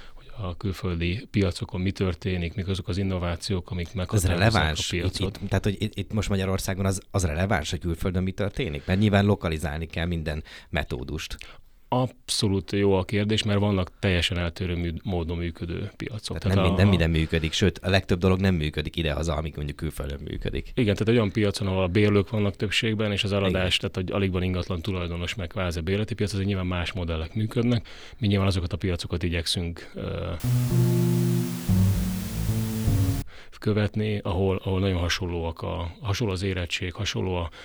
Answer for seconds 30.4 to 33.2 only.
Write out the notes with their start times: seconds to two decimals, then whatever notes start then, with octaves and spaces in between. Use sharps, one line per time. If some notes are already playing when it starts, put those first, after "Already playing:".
30.44 B2
30.70 B2 F3
31.69 A1 G2 F#3
31.96 A1
32.48 A2
32.87 D#1 G2 C#3